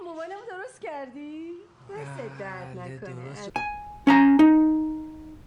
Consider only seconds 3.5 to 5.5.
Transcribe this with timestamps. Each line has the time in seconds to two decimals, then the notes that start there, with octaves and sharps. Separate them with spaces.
3.56 G#5
4.07 C#4 G#5 A#5
4.39 D#4